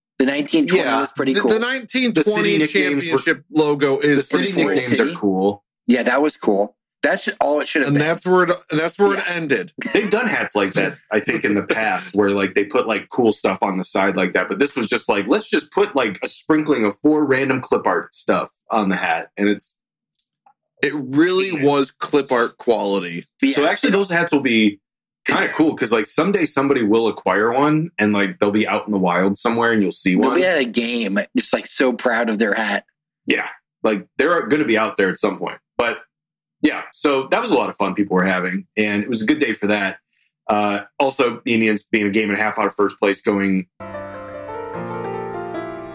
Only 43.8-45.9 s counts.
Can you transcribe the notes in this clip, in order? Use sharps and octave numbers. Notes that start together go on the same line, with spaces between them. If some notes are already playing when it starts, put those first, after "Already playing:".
Already playing: G2 E4 F4 C5 E5
D5
C5
C5
D5
A4
A#4
A#2 F3 A#3 C5
A4
A#4
G4
A4
F4
E4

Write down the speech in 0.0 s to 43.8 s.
Grotesque. The 1920 Yeah. was pretty cool. the The 1920 city nicknames were- championship logo the is city pretty cool. nicknames are cool. yeah, that was cool. That's all it should have and been. that's where it, that's where it ended. They've done hats like that, I think, in the past, where like they put like cool stuff on the side like that. But this was just like, let's just put like a sprinkling of four random clip art stuff on the hat, and it's It really Yeah. was clip art quality. Yeah. so actually those hats will be kind of cool because like someday somebody will acquire one and like they'll be out in the wild somewhere and you'll see one. They'll be at a game, just like so proud of their hat. Yeah, like they're going to be out there at some point. But yeah, so that was a lot of fun people were having, and it was a good day for that. Uh, also, the Indians being a game and a half out of first place going